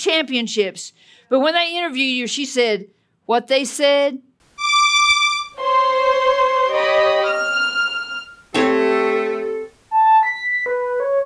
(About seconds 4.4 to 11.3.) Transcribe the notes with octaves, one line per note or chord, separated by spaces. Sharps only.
D6
C5 C#5 C6
G4 C#5 D#5 B5
F6
A3 C4 G4 A4 C#5
A5
B6
B4
C#5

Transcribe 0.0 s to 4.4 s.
championships. But when they interviewed you, she said, What they said